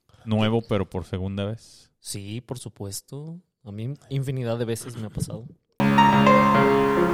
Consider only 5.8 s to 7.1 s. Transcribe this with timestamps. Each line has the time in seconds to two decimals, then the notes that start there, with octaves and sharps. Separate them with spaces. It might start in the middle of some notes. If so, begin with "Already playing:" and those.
Already playing: C#2
5.98 A#5
6.12 C#2
6.26 C5
6.54 C#3
6.97 F3